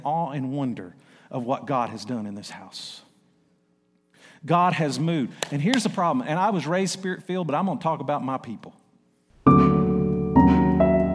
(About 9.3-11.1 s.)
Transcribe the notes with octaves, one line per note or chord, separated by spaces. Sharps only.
D#2 D3 F#3 A3 D6
D#2 C#3 F#3 A#5
E5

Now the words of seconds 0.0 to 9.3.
awe and wonder of what God has done in this house. God has moved. And here's the problem. And I was raised spirit filled, but I'm going to talk about my people.